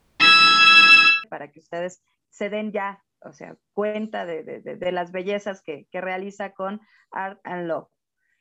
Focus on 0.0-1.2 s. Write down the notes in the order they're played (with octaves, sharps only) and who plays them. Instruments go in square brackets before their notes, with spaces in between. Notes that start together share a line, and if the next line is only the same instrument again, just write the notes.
[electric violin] E6 G#6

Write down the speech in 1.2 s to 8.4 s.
para que ustedes se den ya o sea, cuenta de, las bellezas que, realiza con Art and Love.